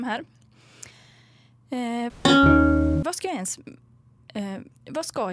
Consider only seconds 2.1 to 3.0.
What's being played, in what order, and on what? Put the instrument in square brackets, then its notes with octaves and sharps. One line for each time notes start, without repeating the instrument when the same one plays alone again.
[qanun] C#4
[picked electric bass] D#2 D#3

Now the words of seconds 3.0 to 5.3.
vad, ska jag ens, eh, vad ska